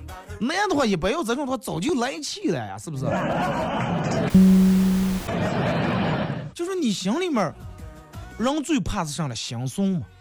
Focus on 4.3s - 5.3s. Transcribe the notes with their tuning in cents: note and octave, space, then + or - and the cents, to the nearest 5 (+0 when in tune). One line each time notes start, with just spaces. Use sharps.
F#3 +30